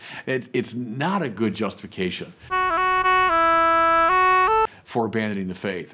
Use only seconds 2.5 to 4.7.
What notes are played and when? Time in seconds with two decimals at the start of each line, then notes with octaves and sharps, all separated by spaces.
2.51 F#4
2.71 E4
2.77 F#4
3.04 F#4
3.29 E4
4.09 F#4
4.48 A4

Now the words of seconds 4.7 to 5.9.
for abandoning the faith.